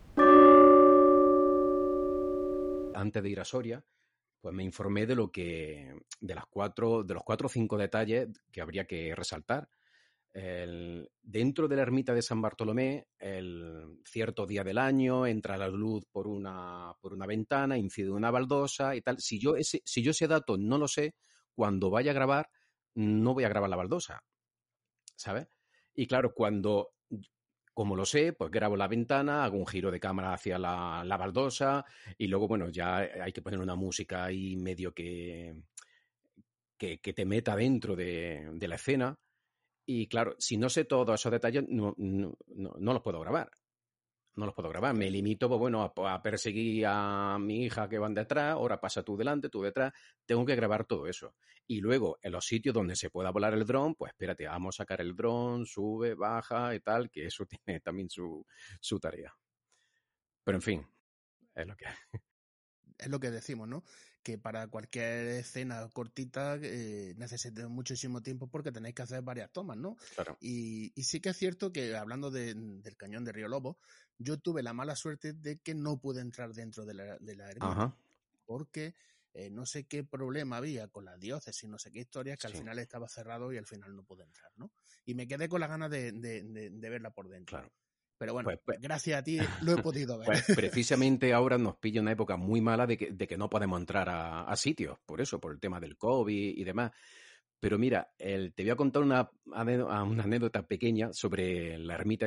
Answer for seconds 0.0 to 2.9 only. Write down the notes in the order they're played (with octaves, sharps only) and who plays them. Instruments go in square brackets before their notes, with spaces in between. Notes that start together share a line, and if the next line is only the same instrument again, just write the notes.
[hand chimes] D4 F#4 C#5 D5 D6 A6